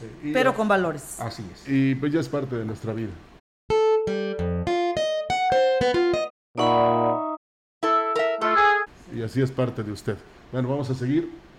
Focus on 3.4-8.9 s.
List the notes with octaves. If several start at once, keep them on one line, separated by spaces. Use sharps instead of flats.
A4
G3
F2
F4
D#5
F#5
C5
B3
F4
D#5
A#2 D#4 D5 E5 F#5 B5 C#6
E4 A4
A#4 E5
A3 F4 A4
G#4 G#5